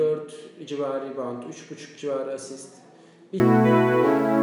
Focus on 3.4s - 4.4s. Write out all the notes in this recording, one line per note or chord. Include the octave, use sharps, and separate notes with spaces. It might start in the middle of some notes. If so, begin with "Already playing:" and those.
Already playing: B2 A3 E4 F#4
B4
C#3 A3 C#4 E4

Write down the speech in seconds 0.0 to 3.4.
4 civarı rebound, üç buçuk civarı asist, bir